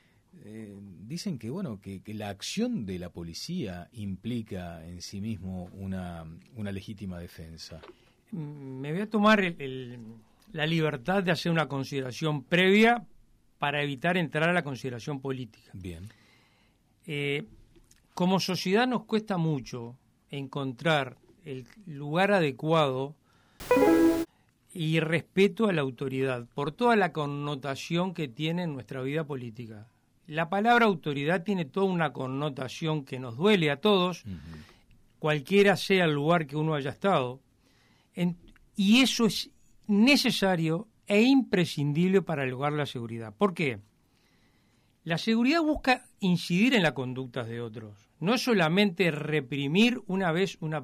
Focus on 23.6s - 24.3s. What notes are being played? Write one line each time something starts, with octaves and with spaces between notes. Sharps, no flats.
B4
C#4
G#4
E4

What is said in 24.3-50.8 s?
y respeto a la autoridad por toda la connotación que tiene en nuestra vida política. la palabra autoridad tiene toda una connotación que nos duele a todos, cualquiera sea el lugar que uno haya estado, y eso es necesario e imprescindible para lograr la seguridad. ¿Por qué? La seguridad busca incidir en las conductas de otros, no solamente reprimir una vez una